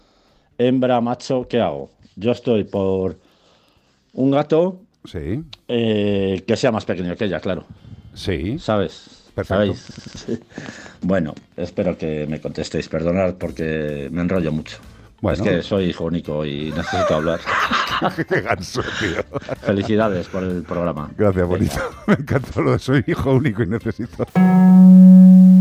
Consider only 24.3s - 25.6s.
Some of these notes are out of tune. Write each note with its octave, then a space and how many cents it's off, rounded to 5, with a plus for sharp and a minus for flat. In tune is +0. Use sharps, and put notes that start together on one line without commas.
F#3 +5